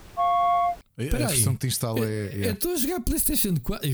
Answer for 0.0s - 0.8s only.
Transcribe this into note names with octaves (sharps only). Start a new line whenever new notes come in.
F5 C#6